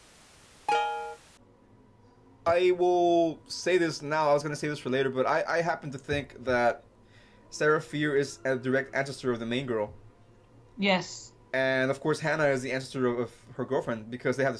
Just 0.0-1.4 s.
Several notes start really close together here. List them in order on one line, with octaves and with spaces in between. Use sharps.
G#5 A#4 D#5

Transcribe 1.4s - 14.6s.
I will say this now. I was going to say this for later, but I, I happen to think that Fier is a direct ancestor of the main girl. Yes. And of course, Hannah is the ancestor of, of her girlfriend because they have the